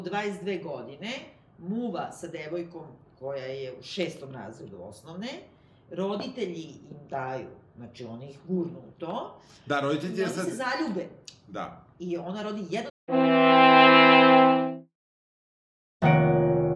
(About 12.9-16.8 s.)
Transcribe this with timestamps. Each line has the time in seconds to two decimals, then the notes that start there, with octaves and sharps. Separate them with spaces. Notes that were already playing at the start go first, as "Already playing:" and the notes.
13.10 E3 C4
16.02 F1 D#3 A#3 C#5 F#5 D7